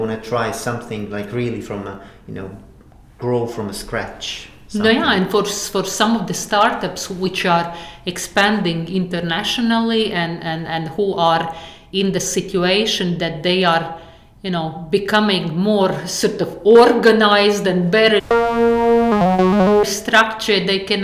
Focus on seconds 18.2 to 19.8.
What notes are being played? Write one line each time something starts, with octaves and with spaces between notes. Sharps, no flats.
A#3
G#3
F3
F#3
F#3
G#3
F#3
G#3